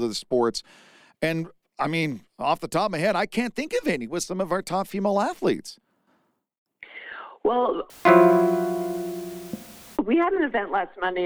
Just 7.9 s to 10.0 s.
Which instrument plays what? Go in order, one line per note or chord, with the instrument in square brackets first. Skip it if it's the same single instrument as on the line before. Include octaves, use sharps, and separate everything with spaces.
[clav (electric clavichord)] F3 F#3 E4 F4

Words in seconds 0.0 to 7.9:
other sports. And I mean, off the top of my head, I can't think of any with some of our top female athletes. Well,